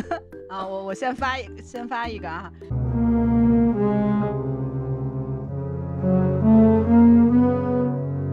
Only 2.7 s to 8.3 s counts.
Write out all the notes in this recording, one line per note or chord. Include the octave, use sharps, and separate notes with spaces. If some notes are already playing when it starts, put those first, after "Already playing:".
Already playing: C#2 B2
A#3
C#2 C3 G#3
F2 C#3
F#3
A3
A#3
F#2 C#3 B3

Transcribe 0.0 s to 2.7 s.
啊，我我先发一先发一个啊。